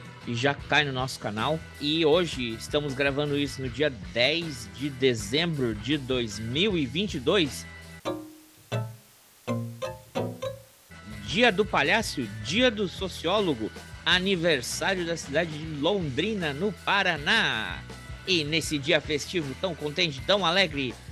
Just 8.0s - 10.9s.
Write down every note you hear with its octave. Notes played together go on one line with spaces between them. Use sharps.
D#4 F4 G4 C#5
C#3 G#3 E5 A5
A#2 C4 C6
C5 D#5 G#5 A5
F2 A2 F#3 B3 C#4
C5 C#5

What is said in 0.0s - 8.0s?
e já cai no nosso canal. E hoje estamos gravando isso no dia 10 de dezembro de 2022,